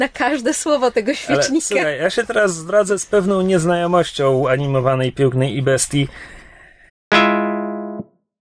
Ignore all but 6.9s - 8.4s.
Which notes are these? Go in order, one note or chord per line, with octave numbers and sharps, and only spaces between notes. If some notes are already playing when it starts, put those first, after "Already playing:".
G#3 E4 F4 E5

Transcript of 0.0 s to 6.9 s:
na każde słowo tego Ale świecznika. słuchaj, ja się teraz zdradzę z pewną nieznajomością animowanej pięknej i bestii.